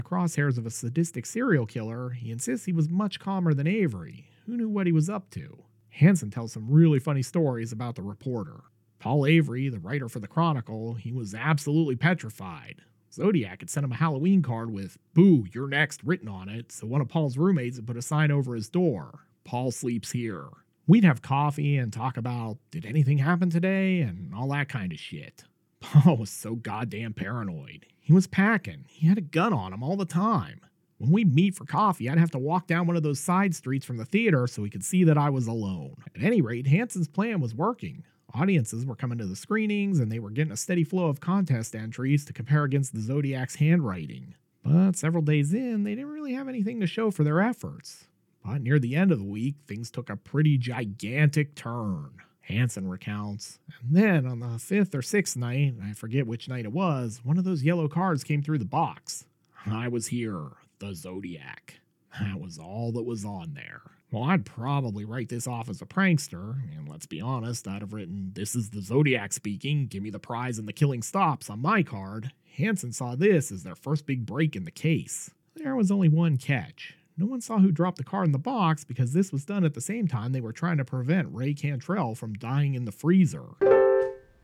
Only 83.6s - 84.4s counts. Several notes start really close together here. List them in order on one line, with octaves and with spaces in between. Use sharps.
G4 C5 A4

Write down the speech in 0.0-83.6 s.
crosshairs of a sadistic serial killer, he insists he was much calmer than Avery, who knew what he was up to. Hanson tells some really funny stories about the reporter. Paul Avery, the writer for the Chronicle, he was absolutely petrified. Zodiac had sent him a Halloween card with, Boo, you're next, written on it, so one of Paul's roommates had put a sign over his door Paul sleeps here. We'd have coffee and talk about, did anything happen today, and all that kind of shit. Paul was so goddamn paranoid. He was packing, he had a gun on him all the time. When we'd meet for coffee, I'd have to walk down one of those side streets from the theater so he could see that I was alone. At any rate, Hanson's plan was working. Audiences were coming to the screenings and they were getting a steady flow of contest entries to compare against the Zodiac's handwriting. But several days in, they didn't really have anything to show for their efforts. But near the end of the week, things took a pretty gigantic turn. Hanson recounts. And then on the fifth or sixth night, I forget which night it was, one of those yellow cards came through the box. I was here, the Zodiac. That was all that was on there. Well, I'd probably write this off as a prankster, and let's be honest, I'd have written, This is the Zodiac speaking, give me the prize and the killing stops on my card. Hanson saw this as their first big break in the case. There was only one catch. No one saw who dropped the card in the box because this was done at the same time they were trying to prevent Ray Cantrell from dying in the freezer.